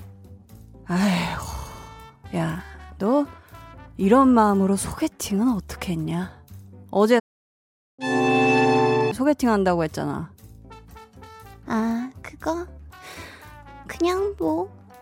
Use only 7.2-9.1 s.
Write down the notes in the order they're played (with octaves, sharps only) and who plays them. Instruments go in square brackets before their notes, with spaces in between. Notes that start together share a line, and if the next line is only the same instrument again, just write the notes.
[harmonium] B2 D3 [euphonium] C4 [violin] A5